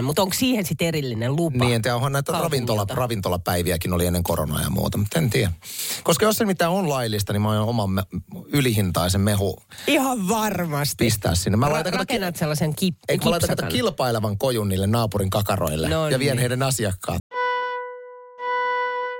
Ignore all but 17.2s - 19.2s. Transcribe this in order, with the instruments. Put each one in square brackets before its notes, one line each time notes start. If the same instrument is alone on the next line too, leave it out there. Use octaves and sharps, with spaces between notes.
[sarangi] B4
B4